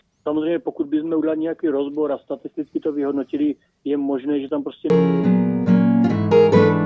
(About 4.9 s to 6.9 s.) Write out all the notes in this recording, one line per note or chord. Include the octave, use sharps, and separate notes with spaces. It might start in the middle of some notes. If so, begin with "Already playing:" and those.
Already playing: C#3 F3 A3 C#4 E4 G#4 A#4
A#2 F#3 B3
A#2 F#3 A#3 C#4
F4
G#2 E3 A3 E4
G#4 A#4
G#2 E3 A3 D4 A4 B4